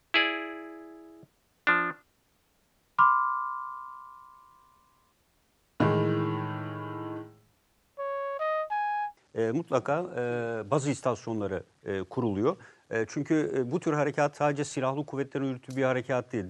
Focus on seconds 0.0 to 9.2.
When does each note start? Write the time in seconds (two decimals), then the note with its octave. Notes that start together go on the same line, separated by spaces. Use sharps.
0.14 E4 G#4 D5
1.67 F3 D4
2.98 B5 C6 D6 F6
5.80 A2 D#3 E3 G#3
7.99 C#5
8.39 D#5
8.71 G#5